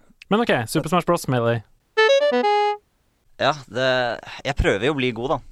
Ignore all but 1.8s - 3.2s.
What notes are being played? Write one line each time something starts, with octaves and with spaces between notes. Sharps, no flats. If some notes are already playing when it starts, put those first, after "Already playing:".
A4
C#5
D5
B3
G#4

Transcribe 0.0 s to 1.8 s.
Men ok, Super Smash Bros. Melee.